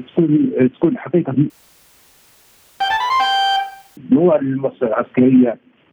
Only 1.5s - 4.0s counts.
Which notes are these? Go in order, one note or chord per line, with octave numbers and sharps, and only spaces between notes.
G5
A5
B5
C6
G5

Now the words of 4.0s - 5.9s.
هو المؤسسه العسكرية